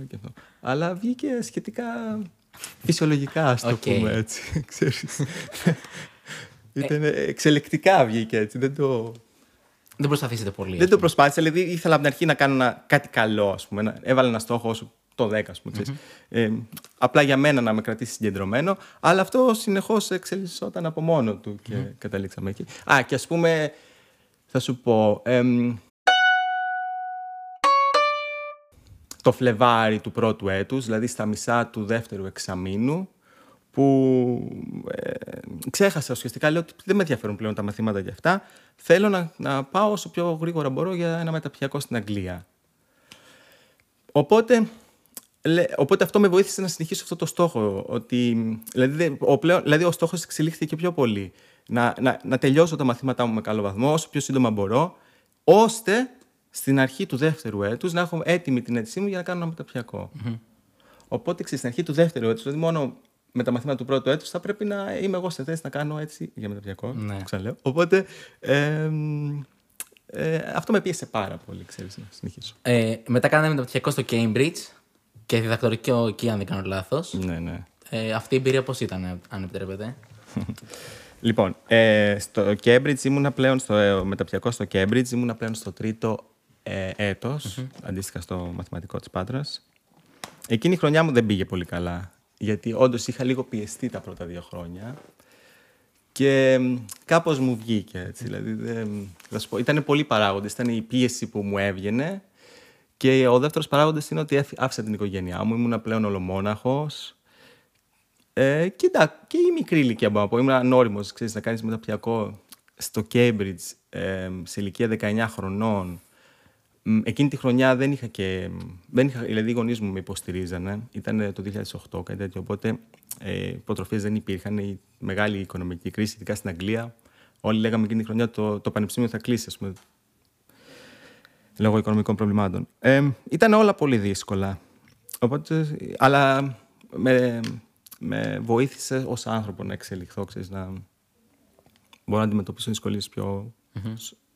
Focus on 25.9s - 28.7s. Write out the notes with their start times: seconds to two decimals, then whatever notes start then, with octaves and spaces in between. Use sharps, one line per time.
26.07 F#5
27.64 C#5
27.94 D5